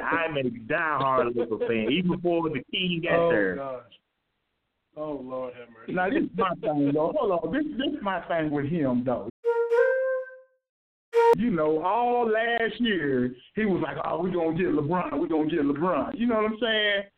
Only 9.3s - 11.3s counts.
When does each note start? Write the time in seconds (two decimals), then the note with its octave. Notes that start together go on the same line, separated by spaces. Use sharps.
9.44 A#4
9.70 A#4
9.77 C5
11.14 A#4